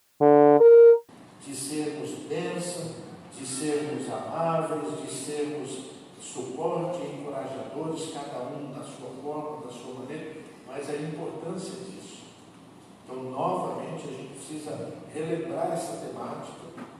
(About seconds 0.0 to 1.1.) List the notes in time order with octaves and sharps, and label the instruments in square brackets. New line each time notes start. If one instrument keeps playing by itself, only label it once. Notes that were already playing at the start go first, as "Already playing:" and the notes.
[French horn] D3
A#4